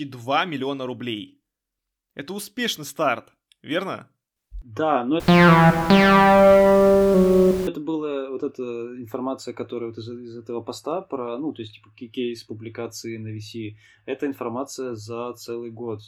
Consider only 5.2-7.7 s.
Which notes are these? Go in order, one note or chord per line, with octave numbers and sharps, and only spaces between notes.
F3
E3
G3
F#3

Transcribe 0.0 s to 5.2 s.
2 миллиона рублей. Это успешный старт, верно? Да, но